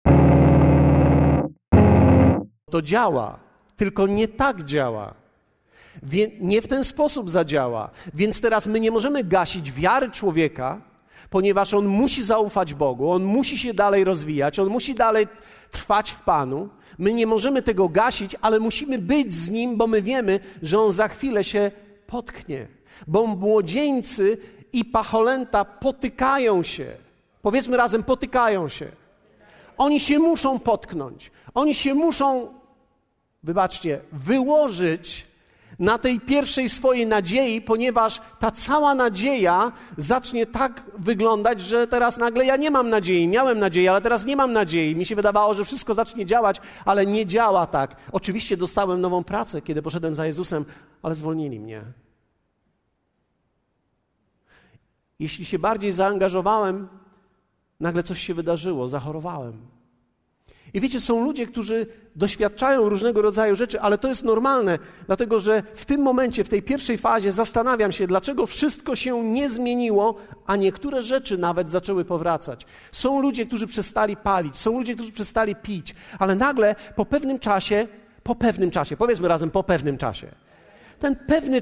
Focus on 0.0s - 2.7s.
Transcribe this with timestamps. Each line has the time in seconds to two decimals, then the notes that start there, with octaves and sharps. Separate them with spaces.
0.06 D#2 C#3 F3
1.73 F2 G#2 C3 G#3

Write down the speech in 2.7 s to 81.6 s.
to działa, tylko nie tak działa nie w ten sposób zadziała. Więc teraz my nie możemy gasić wiary człowieka, ponieważ on musi zaufać Bogu, on musi się dalej rozwijać, on musi dalej trwać w Panu. My nie możemy tego gasić, ale musimy być z nim, bo my wiemy, że on za chwilę się potknie. Bo młodzieńcy i pacholęta potykają się. Powiedzmy razem, potykają się. Oni się muszą potknąć. Oni się muszą, wybaczcie, wyłożyć na tej pierwszej swojej nadziei, ponieważ ta cała nadzieja zacznie tak wyglądać, że teraz nagle ja nie mam nadziei. Miałem nadzieję, ale teraz nie mam nadziei. Mi się wydawało, że wszystko zacznie działać, ale nie działa tak. Oczywiście dostałem nową pracę, kiedy poszedłem za Jezusem, ale zwolnili mnie. Jeśli się bardziej zaangażowałem, nagle coś się wydarzyło, zachorowałem. I wiecie, są ludzie, którzy doświadczają różnego rodzaju rzeczy, ale to jest normalne, dlatego że w tym momencie, w tej pierwszej fazie zastanawiam się, dlaczego wszystko się nie zmieniło, a niektóre rzeczy nawet zaczęły powracać. Są ludzie, którzy przestali palić, są ludzie, którzy przestali pić, ale nagle po pewnym czasie, po pewnym czasie, powiedzmy razem po pewnym czasie. Ten pewny